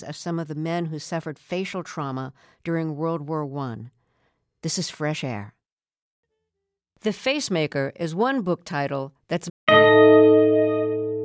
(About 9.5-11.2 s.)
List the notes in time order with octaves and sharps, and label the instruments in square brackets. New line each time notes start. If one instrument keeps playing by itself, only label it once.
[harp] A2 A3 D#4 [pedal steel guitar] D#5